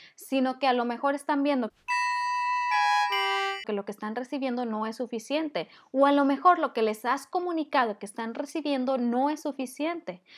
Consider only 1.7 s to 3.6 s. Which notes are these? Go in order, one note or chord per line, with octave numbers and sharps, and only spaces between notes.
B5 A#6 B6 E7
G#5 B6 D7
G4 C7 D7 F#7